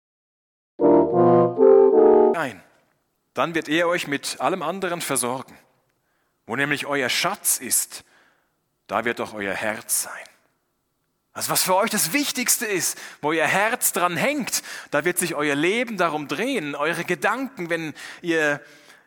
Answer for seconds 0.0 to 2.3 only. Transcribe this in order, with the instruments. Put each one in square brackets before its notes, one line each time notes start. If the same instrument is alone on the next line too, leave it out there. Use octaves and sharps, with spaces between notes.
[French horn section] D#2 G3 D4 E4 F4 A#4
B2 F3 F4
C4 G4 A4
A#3 D#4 F#4 G#4 A4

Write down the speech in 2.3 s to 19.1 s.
ein dann wird er euch mit allem anderen versorgen. Wo nämlich euer Schatz ist, da wird auch euer Herz sein. Also was für euch das Wichtigste ist, wo ihr Herz dran hängt, da wird sich euer Leben darum drehen, eure Gedanken, wenn ihr